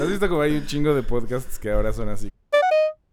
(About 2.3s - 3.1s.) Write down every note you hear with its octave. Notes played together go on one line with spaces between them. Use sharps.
D5
F#5
D#5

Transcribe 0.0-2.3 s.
has visto como hay un chingo de podcasts que ahora son así